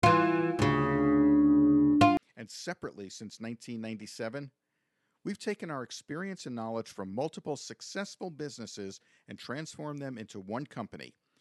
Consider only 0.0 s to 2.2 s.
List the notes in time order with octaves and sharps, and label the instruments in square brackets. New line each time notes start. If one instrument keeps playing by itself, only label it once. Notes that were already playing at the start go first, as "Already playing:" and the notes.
[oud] E3 F4
D2 C#3
F4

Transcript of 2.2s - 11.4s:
and separately since 1997? We've taken our experience and knowledge from multiple successful businesses and transformed them into one company,